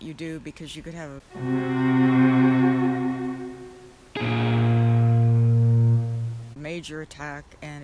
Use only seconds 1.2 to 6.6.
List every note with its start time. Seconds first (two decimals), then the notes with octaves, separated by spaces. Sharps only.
1.35 C3 F#4
4.17 A#2 G#4